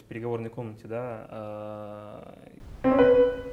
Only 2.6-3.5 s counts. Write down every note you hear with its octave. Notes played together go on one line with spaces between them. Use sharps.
C4
C#4
B4